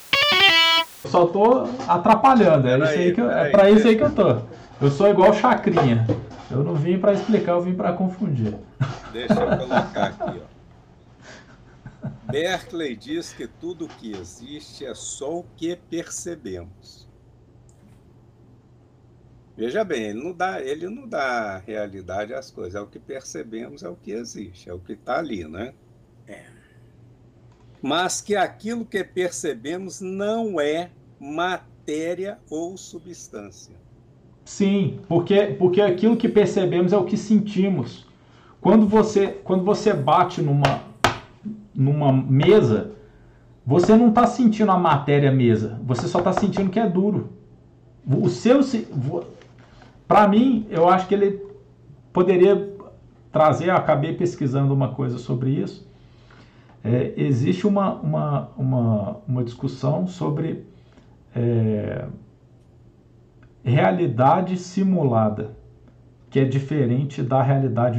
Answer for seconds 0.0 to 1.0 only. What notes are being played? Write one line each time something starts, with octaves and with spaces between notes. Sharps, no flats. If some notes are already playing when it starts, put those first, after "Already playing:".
C#5
D5
F#4
G4
E4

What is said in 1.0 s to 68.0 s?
só tô atrapalhando, é, isso aí, que eu, é para isso aí que eu tô. Eu sou igual Chacrinha, eu não vim para explicar, eu vim para confundir. Deixa eu colocar aqui, ó. Berkeley diz que tudo que existe é só o que percebemos. Veja bem, ele não dá, ele não dá realidade às coisas, é o que percebemos, é o que existe, é o que está ali, né? É. Mas que aquilo que percebemos não é matéria ou substância. Sim, porque, porque aquilo que percebemos é o que sentimos. Quando você, quando você bate numa, numa mesa, você não está sentindo a matéria mesa, você só está sentindo que é duro. O seu, para mim, eu acho que ele poderia trazer, acabei pesquisando uma coisa sobre isso. É, existe uma, uma, uma, uma, discussão sobre é, realidade simulada, que é diferente da realidade